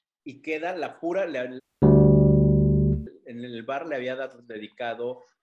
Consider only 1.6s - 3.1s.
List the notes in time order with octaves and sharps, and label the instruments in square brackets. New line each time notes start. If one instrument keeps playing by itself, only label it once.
[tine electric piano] D2 G3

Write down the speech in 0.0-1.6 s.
y queda la pura, le-